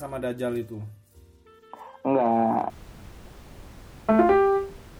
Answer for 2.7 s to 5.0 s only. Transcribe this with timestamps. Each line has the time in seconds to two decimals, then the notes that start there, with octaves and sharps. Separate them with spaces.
4.09 A3
4.19 F4
4.29 G4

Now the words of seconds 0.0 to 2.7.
sama dajal itu Enggak,